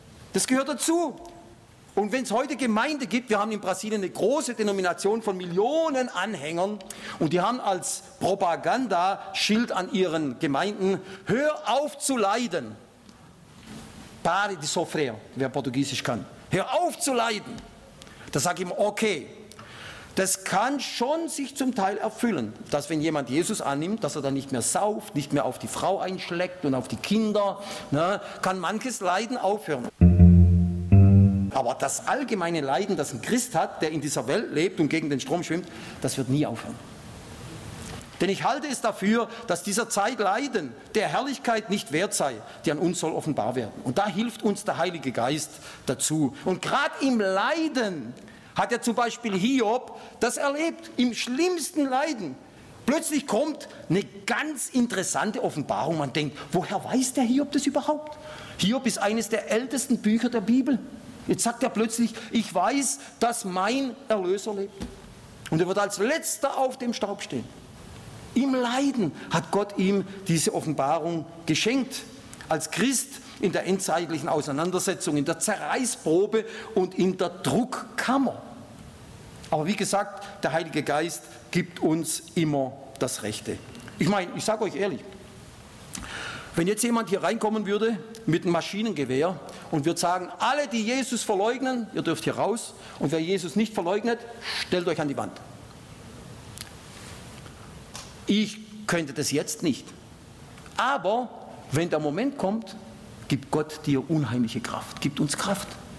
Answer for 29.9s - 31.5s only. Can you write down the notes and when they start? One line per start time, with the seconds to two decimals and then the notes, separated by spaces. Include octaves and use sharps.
30.01 F2
30.19 F2
30.92 G2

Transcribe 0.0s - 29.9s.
Das gehört dazu. Und wenn es heute Gemeinde gibt, wir haben in Brasilien eine große Denomination von Millionen Anhängern und die haben als Propagandaschild an ihren Gemeinden, hör auf zu leiden. Pare de sofrer, wer Portugiesisch kann. Hör auf zu leiden. Da sage ich ihm, okay, das kann schon sich zum Teil erfüllen, dass wenn jemand Jesus annimmt, dass er dann nicht mehr sauft, nicht mehr auf die Frau einschlägt und auf die Kinder, ne, kann manches Leiden aufhören.